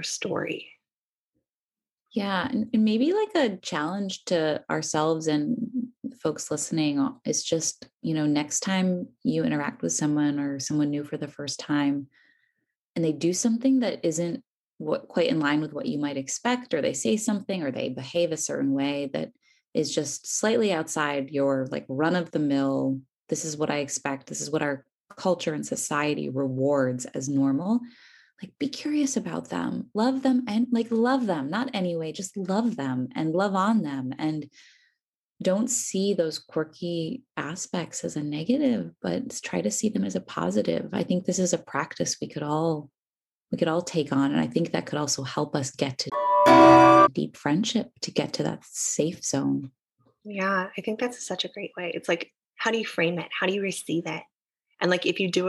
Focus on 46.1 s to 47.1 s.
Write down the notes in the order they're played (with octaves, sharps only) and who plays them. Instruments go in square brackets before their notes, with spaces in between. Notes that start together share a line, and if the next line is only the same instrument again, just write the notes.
[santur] D5 B5 C#6
[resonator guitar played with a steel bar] C3 E4 F#4 [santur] A#4 D5
[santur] G3 [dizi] D6
[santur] C5 C#5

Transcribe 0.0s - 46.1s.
story. Yeah and, and maybe like a challenge to ourselves and folks listening is just you know next time you interact with someone or someone new for the first time and they do something that isn't what quite in line with what you might expect or they say something or they behave a certain way that is just slightly outside your like run of the mill this is what i expect this is what our culture and society rewards as normal. Like be curious about them. Love them and like love them not anyway just love them and love on them. And don't see those quirky aspects as a negative but try to see them as a positive. I think this is a practice we could all we could all take on. And I think that could also help us get to